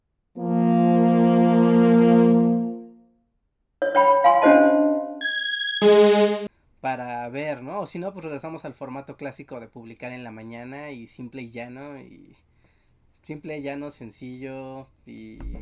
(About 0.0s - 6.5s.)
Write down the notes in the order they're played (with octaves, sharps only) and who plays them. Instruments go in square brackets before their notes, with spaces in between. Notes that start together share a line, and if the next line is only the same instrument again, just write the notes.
[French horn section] F3 A#3
[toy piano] C#5
C#5 G5 B5
F5 G#5 C6
C#4 D4 G4 C5 D#5 A5
[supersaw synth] G#6
G#3